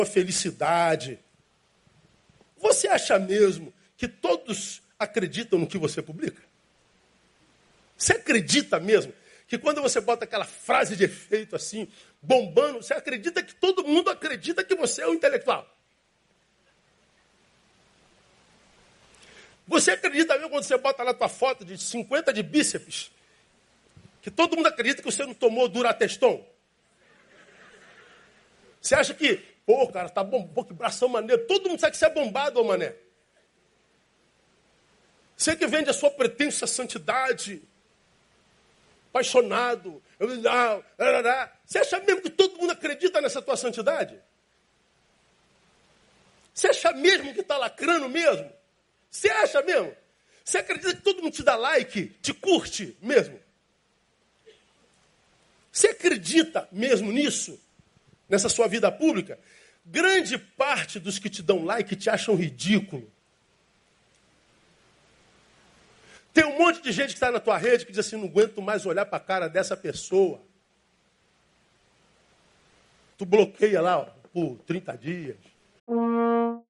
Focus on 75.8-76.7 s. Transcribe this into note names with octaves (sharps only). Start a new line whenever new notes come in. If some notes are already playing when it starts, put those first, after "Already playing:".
A#3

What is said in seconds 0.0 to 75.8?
felicidade, você acha mesmo que todos acreditam no que você publica? Você acredita mesmo que quando você bota aquela frase de efeito assim, bombando, você acredita que todo mundo acredita que você é um intelectual? Você acredita mesmo quando você bota lá tua foto de 50 de bíceps? Que todo mundo acredita que você não tomou durateston? Você acha que, pô, cara, tá bom, pô, que bração maneiro. Todo mundo sabe que você é bombado, ô mané. Você que vende a sua pretensa santidade, apaixonado, você acha mesmo que todo mundo acredita nessa tua santidade? Você acha mesmo que está lacrando mesmo? Você acha mesmo? Você acredita que todo mundo te dá like, te curte mesmo? Você acredita mesmo nisso? Nessa sua vida pública? Grande parte dos que te dão like te acham ridículo. Tem um monte de gente que está na tua rede que diz assim: não aguento mais olhar para a cara dessa pessoa. Tu bloqueia lá ó, por 30 dias.